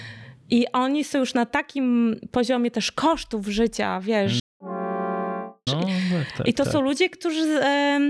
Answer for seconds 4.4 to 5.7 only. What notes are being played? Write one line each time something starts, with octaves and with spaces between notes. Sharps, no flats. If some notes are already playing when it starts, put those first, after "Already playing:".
F#3 G3 A3 C#4 F4 G4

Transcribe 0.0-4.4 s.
I oni są już na takim poziomie też kosztów życia, wiesz.